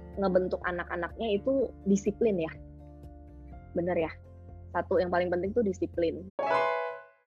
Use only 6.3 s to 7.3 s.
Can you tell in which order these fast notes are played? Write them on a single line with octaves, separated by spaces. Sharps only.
C#5 G#5 E5 B4 C6